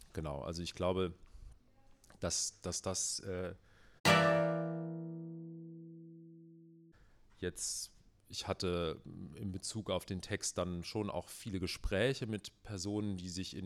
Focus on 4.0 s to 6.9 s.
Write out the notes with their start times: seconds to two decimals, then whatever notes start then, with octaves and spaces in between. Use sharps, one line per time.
4.05 E3 A#3 A#4 D5 E5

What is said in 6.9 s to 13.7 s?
jetzt ich hatte in Bezug auf den Text dann schon auch viele Gespräche mit Personen, die sich in